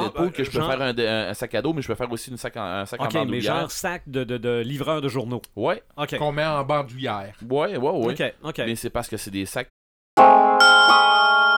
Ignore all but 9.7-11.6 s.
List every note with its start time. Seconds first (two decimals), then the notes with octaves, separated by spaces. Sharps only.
10.17 G#3 A3 C4
10.60 F6
10.88 B5 C#6 D#6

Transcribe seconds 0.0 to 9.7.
Deadpool, ben, que je peux genre- faire un, un- un sac à dos, mais je peux faire aussi une sac en, un sac en OK, mais bandoulière. genre sac de, de, de livreur de journaux. Ouais, OK. Qu'on met en bandoulière. ouais, ouais, ouais. OK, OK. Mais c'est parce que c'est des sacs,